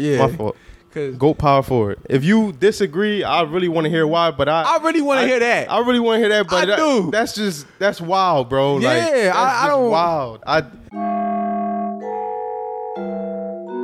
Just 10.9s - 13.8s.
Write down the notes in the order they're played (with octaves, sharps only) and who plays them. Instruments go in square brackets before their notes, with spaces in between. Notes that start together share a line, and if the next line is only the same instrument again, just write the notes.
[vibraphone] G#3 D#4 G4 E5 F5 C#6
A4 B4 F#5 G#5 A#5
G3 F4 A#4 B4 E5 G5
B3 F#4 A#5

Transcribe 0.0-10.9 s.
Yeah, My fault. Cause GOAT power forward. If you disagree, I really want to hear why. But I, I really want to hear that. I really want to hear that. But I that- do. that's just that's wild, bro. Like, Yeah, that's I- I don't- wild. I